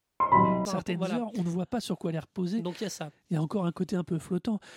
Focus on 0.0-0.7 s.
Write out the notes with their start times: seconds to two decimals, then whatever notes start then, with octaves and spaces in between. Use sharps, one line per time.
0.20 C6
0.32 C2 B2 F#3 B5